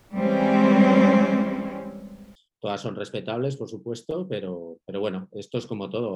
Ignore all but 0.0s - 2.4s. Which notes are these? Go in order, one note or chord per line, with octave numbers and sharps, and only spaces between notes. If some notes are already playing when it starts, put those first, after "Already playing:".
E3 G3 G#3 C4 C#4